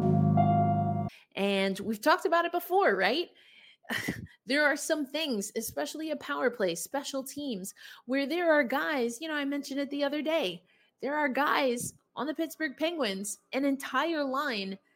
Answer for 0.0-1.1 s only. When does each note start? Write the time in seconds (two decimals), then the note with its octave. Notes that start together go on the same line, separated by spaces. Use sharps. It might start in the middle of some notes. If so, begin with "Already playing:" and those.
Already playing: G#1 G#2 F#3 F5
0.37 F5